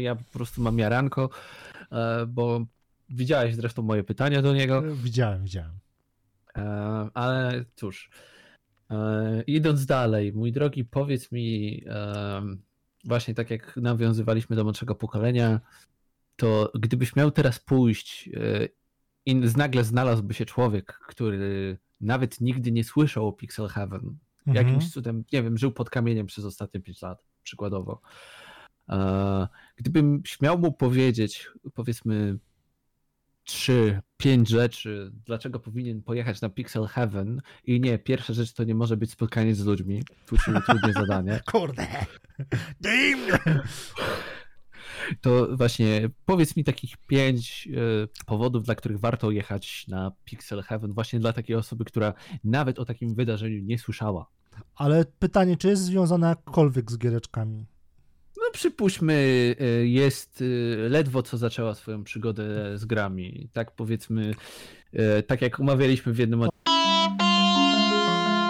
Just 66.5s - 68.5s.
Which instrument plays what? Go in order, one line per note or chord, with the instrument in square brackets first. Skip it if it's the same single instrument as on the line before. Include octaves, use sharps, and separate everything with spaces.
[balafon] C#4 [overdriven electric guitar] E4
[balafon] G3
G3
[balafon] G3 [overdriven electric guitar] F4
[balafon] G3
C#4
G#3
G#4
F3
G#3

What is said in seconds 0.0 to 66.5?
Ja po prostu mam jaranko, e, bo widziałeś zresztą moje pytania do niego. Widziałem, widziałem. E, ale cóż, e, idąc dalej, mój drogi, powiedz mi, właśnie tak jak nawiązywaliśmy do młodszego pokolenia, to gdybyś miał teraz pójść i nagle znalazłby się człowiek, który nawet nigdy nie słyszał o Pixel Heaven, mhm. jakimś cudem, nie wiem, żył pod kamieniem przez ostatnie 5 lat, przykładowo. Gdybym śmiał mu powiedzieć, powiedzmy, trzy, pięć rzeczy, dlaczego powinien pojechać na Pixel Heaven i nie, pierwsza rzecz to nie może być spotkanie z ludźmi, tu się trudne zadanie. Kurde! To właśnie powiedz mi takich pięć e, powodów, dla których warto jechać na Pixel Heaven, właśnie dla takiej osoby, która nawet o takim wydarzeniu nie słyszała. Ale pytanie, czy jest związane jakkolwiek z giereczkami? No przypuśćmy, e, jest e, ledwo co zaczęła swoją przygodę z grami. Tak powiedzmy, tak jak umawialiśmy w jednym okay.